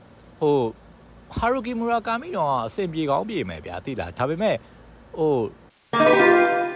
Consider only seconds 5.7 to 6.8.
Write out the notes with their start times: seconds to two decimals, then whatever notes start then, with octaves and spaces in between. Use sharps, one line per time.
5.93 A#3
6.00 D#4
6.06 B4
6.13 G4
6.19 F4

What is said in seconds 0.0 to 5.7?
ဟိုဟာရူကီမူရာကာမီတော့အဆင်ပြေကောင်းပြေမယ်ဗျာသိလားဒါပေမဲ့ဟို